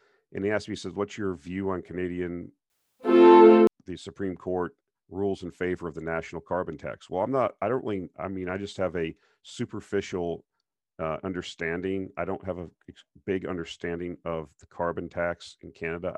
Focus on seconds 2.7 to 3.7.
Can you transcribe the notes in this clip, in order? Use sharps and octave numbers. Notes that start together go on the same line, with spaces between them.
A3 C4 F4 A4